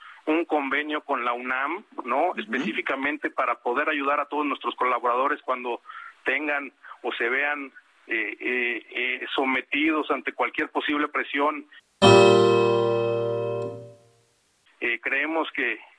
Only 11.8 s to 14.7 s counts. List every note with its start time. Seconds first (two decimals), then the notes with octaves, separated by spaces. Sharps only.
12.02 A#2 G3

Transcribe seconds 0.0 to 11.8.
un convenio con la UNAM, ¿no? Específicamente para poder ayudar a todos nuestros colaboradores cuando tengan o se vean eh, eh, eh, sometidos ante cualquier posible presión.